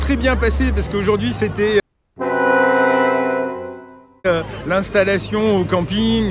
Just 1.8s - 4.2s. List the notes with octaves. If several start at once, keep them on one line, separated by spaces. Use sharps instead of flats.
F#2 C3 C4 B4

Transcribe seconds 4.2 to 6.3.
euh, l'installation au camping